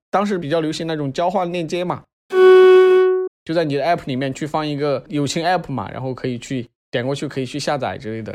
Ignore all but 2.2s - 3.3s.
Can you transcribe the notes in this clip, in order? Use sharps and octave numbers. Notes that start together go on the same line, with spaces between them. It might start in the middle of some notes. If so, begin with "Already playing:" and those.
F#4